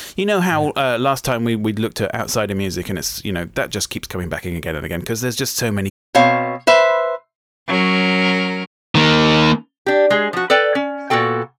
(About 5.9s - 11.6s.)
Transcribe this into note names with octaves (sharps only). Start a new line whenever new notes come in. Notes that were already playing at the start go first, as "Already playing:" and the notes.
B2 C4 C#5 F5
B4 C5 E5
F#3 C#4 A#4
D#3 A#3
D4 G4
G#3 G#4
F3 F#4
A4 B4 D5 G5
C#4
A#2 B3 F#4 A4 G5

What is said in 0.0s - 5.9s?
You know how uh, last time we, we looked at outsider music, and it's, you know, that just keeps coming back in again and again because there's just so many